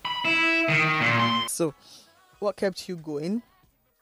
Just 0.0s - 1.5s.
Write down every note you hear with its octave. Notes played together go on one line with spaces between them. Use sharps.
B5
E4
D#3
A#2
C6